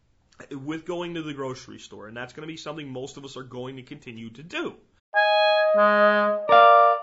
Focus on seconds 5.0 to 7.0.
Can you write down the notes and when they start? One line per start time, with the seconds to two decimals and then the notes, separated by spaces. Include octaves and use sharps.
5.16 D#5 G#5
5.77 G#3
6.49 A#4 D5 F5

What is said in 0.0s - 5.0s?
with going to the grocery store, and that's going to be something most of us are going to continue to do.